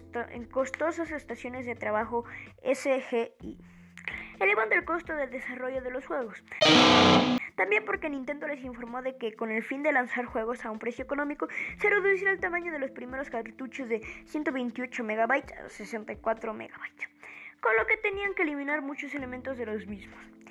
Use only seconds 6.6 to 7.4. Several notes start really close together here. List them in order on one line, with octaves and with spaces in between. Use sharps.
D#5 A#4 D#4 B4 B3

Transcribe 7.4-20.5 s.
También porque Nintendo les informó de que con el fin de lanzar juegos a un precio económico, se reducirá el tamaño de los primeros cartuchos de 128 MB a 64 MB con lo que tenían que eliminar muchos elementos de los mismos.